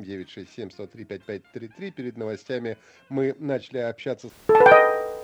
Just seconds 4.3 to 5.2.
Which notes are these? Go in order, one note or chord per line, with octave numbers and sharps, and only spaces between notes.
A4
A5
B4
G5
D#5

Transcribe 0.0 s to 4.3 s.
967 103 5533. Перед новостями мы начали общаться